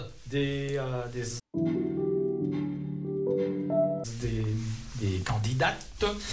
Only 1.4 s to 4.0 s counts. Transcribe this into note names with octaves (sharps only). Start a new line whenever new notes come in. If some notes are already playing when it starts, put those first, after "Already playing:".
E2 D3 F#3 E4
F#4
G4
D2 D3 F#3
G4
G2 D3 F#3 B4
E5